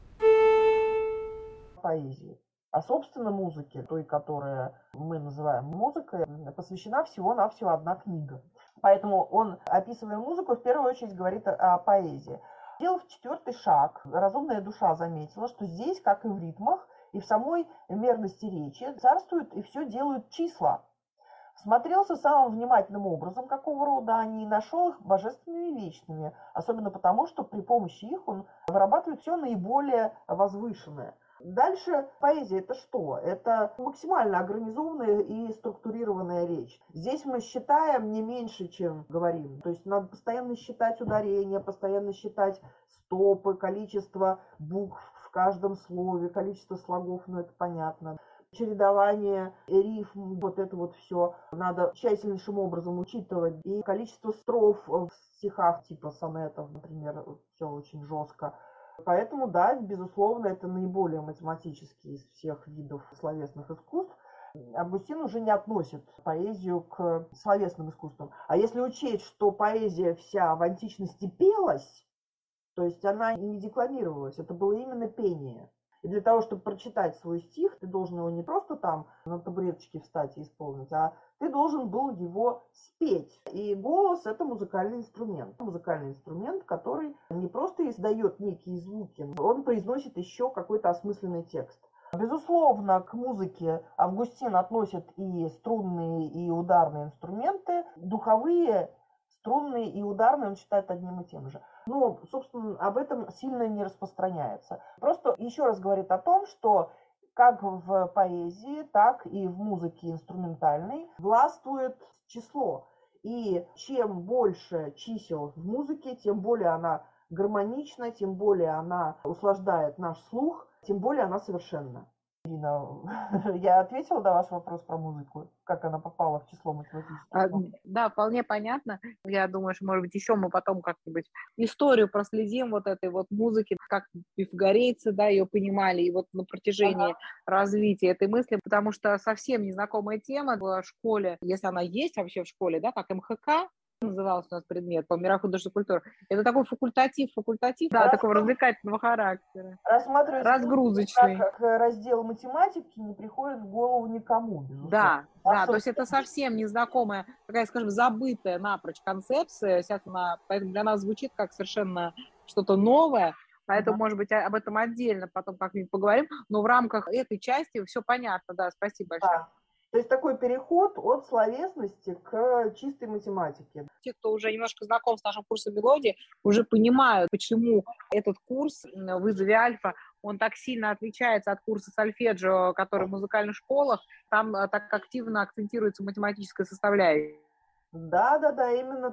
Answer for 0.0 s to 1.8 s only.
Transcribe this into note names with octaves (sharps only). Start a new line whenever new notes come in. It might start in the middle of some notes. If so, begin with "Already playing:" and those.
A4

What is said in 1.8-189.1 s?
поэзии. А, собственно, музыке, той, которая мы называем музыкой, посвящена всего-навсего одна книга. Поэтому он, описывая музыку, в первую очередь говорит о поэзии. Сделав четвертый шаг, разумная душа заметила, что здесь, как и в ритмах, и в самой мерности речи, царствуют и все делают числа. Смотрелся самым внимательным образом, какого рода они, и нашел их божественными и вечными, особенно потому, что при помощи их он вырабатывает все наиболее возвышенное– Дальше поэзия это что? Это максимально организованная и структурированная речь. Здесь мы считаем не меньше, чем говорим. То есть надо постоянно считать ударения, постоянно считать стопы, количество букв в каждом слове, количество слогов, ну это понятно чередование рифм, вот это вот все надо тщательнейшим образом учитывать. И количество строф в стихах типа сонетов, например, все очень жестко. Поэтому, да, безусловно, это наиболее математический из всех видов словесных искусств. Августин уже не относит поэзию к словесным искусствам. А если учесть, что поэзия вся в античности пелась, то есть она не декламировалась, это было именно пение. И для того, чтобы прочитать свой стих, ты должен его не просто там на табуреточке встать и исполнить, а ты должен был его спеть. И голос– это музыкальный инструмент. Музыкальный инструмент, который не просто издает некие звуки, он произносит еще какой-то осмысленный текст. Безусловно, к музыке Августин относит и струнные, и ударные инструменты. Духовые, струнные и ударные он считает одним и тем же. Но, собственно, об этом сильно не распространяется. Просто еще раз говорит о том, что как в поэзии, так и в музыке инструментальной властвует число. И чем больше чисел в музыке, тем более она гармонична, тем более она услаждает наш слух, тем более она совершенна. Ирина, я ответила на ваш вопрос про музыку, как она попала в число математических? А, да, вполне понятно. Я думаю, что, может быть, еще мы потом как-нибудь историю проследим вот этой вот музыки, как пифагорейцы, да, ее понимали, и вот на протяжении ага. развития этой мысли, потому что совсем незнакомая тема в школе, если она есть вообще в школе, да, как МХК, назывался у нас предмет по мирах художественной культуры. Это такой факультатив, факультатив, да, такого развлекательного характера. Рассматривать разгрузочный. Как раздел математики не приходит в голову никому. Безусловно. Да, а да, то есть это совсем незнакомая, такая, скажем, забытая напрочь концепция. Сейчас она, поэтому для нас звучит как совершенно что-то новое. Поэтому, да. может быть, об этом отдельно потом как-нибудь поговорим. Но в рамках этой части все понятно, да, спасибо большое. Да. То есть такой переход от словесности к чистой математике. Те, кто уже немножко знаком с нашим курсом мелодии, уже понимают, почему этот курс вызове альфа, он так сильно отличается от курса сольфеджио, который в музыкальных школах. Там э, так активно акцентируется математическая составляющая. Да, да, да, именно